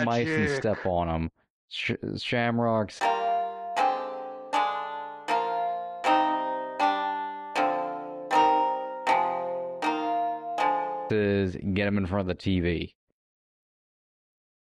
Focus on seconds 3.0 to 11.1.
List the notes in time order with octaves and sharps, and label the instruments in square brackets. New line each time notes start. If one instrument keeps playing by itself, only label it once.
[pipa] G3 A#3 F4
D3 G#3 C4 G4
D3 G#3 D4
F3 A#3 F4
C3 G3 C4 D#4
G3 D4 G4
D3 F3 C4
G3 C4 D#4 A#4
C3 F3 G#3
D#3 A#3 F4
D3 F3 G#3